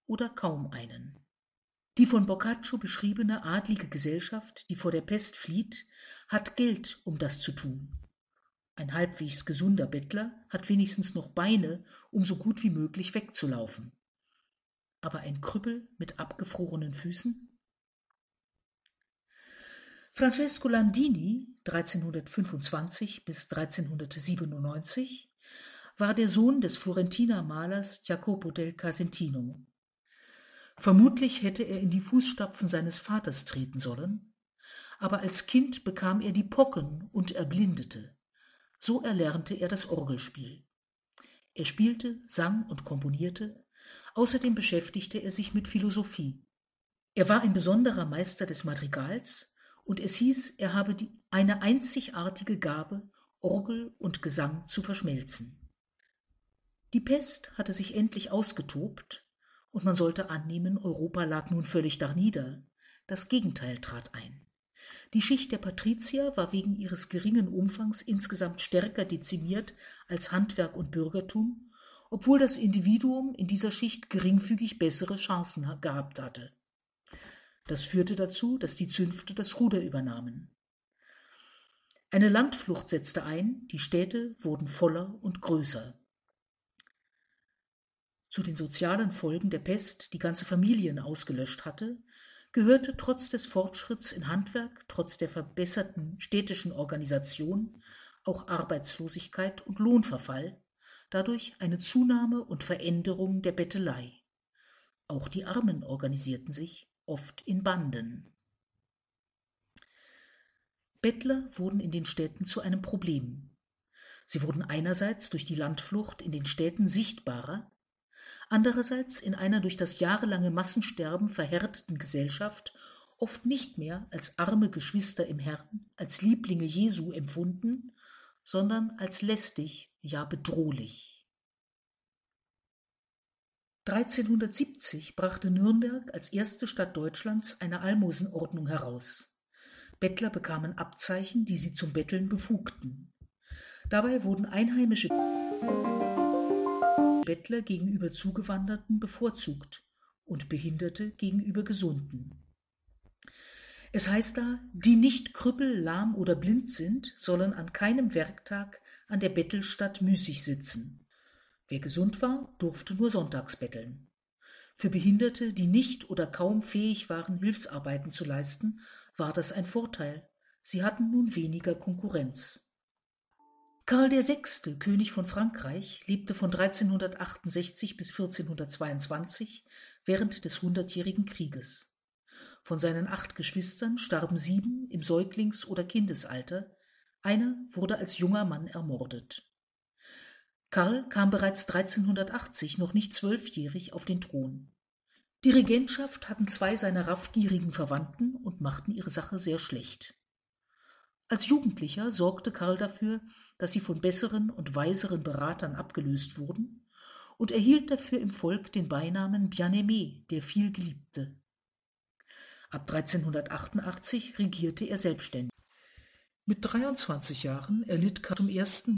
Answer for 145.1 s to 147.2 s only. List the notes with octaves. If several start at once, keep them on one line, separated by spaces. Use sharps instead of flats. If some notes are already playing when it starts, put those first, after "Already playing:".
Already playing: D4 F4
G5
G5
G#4
A#3
G#3 C4 C6
G3 A#3 C6
G3 F5
D4 F4 C6
C5
G4
C6
F5
D4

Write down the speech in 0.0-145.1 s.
oder kaum einen. Die von Boccaccio beschriebene adlige Gesellschaft, die vor der Pest flieht, hat Geld, um das zu tun. Ein halbwegs gesunder Bettler hat wenigstens noch Beine, um so gut wie möglich wegzulaufen. Aber ein Krüppel mit abgefrorenen Füßen? Francesco Landini, 1325 bis 1397, war der Sohn des Florentiner Malers Jacopo del Casentino. Vermutlich hätte er in die Fußstapfen seines Vaters treten sollen, aber als Kind bekam er die Pocken und erblindete. So erlernte er das Orgelspiel. Er spielte, sang und komponierte, außerdem beschäftigte er sich mit Philosophie. Er war ein besonderer Meister des Madrigals, und es hieß, er habe die, eine einzigartige Gabe, Orgel und Gesang zu verschmelzen. Die Pest hatte sich endlich ausgetobt, und man sollte annehmen, Europa lag nun völlig darnieder. Das Gegenteil trat ein. Die Schicht der Patrizier war wegen ihres geringen Umfangs insgesamt stärker dezimiert als Handwerk und Bürgertum, obwohl das Individuum in dieser Schicht geringfügig bessere Chancen gehabt hatte. Das führte dazu, dass die Zünfte das Ruder übernahmen. Eine Landflucht setzte ein, die Städte wurden voller und größer. Zu den sozialen Folgen der Pest, die ganze Familien ausgelöscht hatte, gehörte trotz des Fortschritts in Handwerk, trotz der verbesserten städtischen Organisation auch Arbeitslosigkeit und Lohnverfall, dadurch eine Zunahme und Veränderung der Bettelei. Auch die Armen organisierten sich, oft in Banden. Bettler wurden in den Städten zu einem Problem. Sie wurden einerseits durch die Landflucht in den Städten sichtbarer, andererseits in einer durch das jahrelange Massensterben verhärteten Gesellschaft oft nicht mehr als arme Geschwister im Herrn, als Lieblinge Jesu empfunden, sondern als lästig, ja bedrohlich. 1370 brachte Nürnberg als erste Stadt Deutschlands eine Almosenordnung heraus. Bettler bekamen Abzeichen, die sie zum Betteln befugten. Dabei wurden einheimische